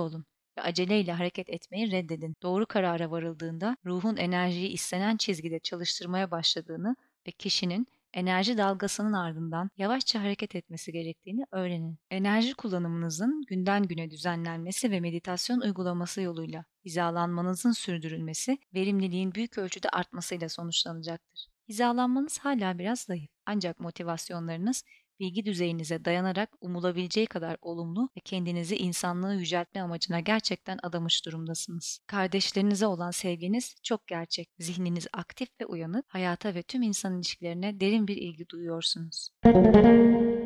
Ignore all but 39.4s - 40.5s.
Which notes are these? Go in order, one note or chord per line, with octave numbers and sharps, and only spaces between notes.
A#3
F#3
A3
G#3
A#3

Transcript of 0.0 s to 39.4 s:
olun ve aceleyle hareket etmeyi reddedin. Doğru karara varıldığında ruhun enerjiyi istenen çizgide çalıştırmaya başladığını ve kişinin enerji dalgasının ardından yavaşça hareket etmesi gerektiğini öğrenin. Enerji kullanımınızın günden güne düzenlenmesi ve meditasyon uygulaması yoluyla hizalanmanızın sürdürülmesi verimliliğin büyük ölçüde artmasıyla sonuçlanacaktır. Hizalanmanız hala biraz zayıf ancak motivasyonlarınız bilgi düzeyinize dayanarak umulabileceği kadar olumlu ve kendinizi insanlığı yüceltme amacına gerçekten adamış durumdasınız. Kardeşlerinize olan sevginiz çok gerçek. Zihniniz aktif ve uyanık, hayata ve tüm insan ilişkilerine derin bir ilgi duyuyorsunuz.